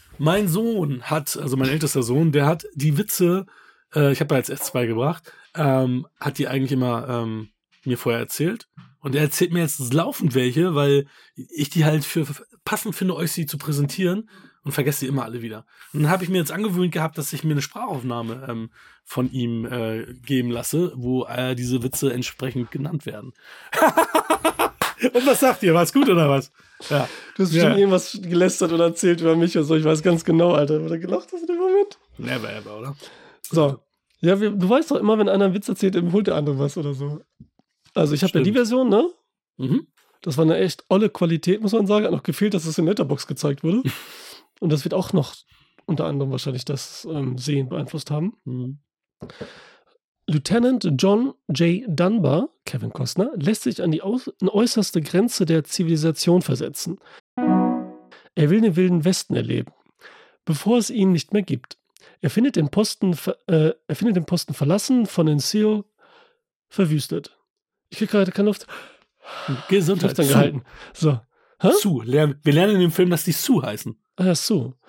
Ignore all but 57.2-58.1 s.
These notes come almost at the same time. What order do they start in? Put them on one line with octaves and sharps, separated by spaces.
B3 D#4 F#3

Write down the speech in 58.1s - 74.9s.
Er will den wilden Westen erleben, bevor es ihn nicht mehr gibt. Er findet den Posten, äh, er findet den Posten verlassen, von den Seal verwüstet. Ich krieg gerade keine Luft. Gesundheit. Luft angehalten. So. Hä? Sue. Wir lernen in dem Film, dass die Sue heißen. Ah, so.